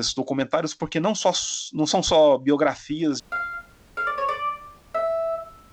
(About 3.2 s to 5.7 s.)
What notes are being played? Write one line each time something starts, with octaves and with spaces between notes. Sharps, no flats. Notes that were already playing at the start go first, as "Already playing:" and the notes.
F5
F5
D5
C#5
D5
E5